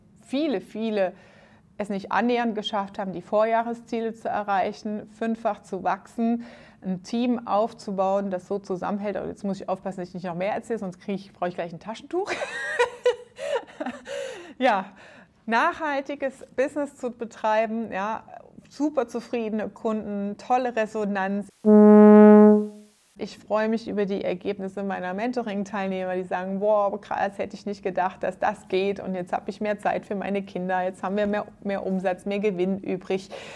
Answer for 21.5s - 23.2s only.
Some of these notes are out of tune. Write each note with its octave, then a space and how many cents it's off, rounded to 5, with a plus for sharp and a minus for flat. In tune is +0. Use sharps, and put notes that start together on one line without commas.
G#3 +25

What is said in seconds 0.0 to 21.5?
viele, viele es nicht annähernd geschafft haben, die Vorjahresziele zu erreichen, fünffach zu wachsen, ein Team aufzubauen, das so zusammenhält. Und jetzt muss ich aufpassen, dass ich nicht noch mehr erzähle, sonst kriege ich, brauche ich gleich ein Taschentuch. ja, nachhaltiges Business zu betreiben, ja, super zufriedene Kunden, tolle Resonanz.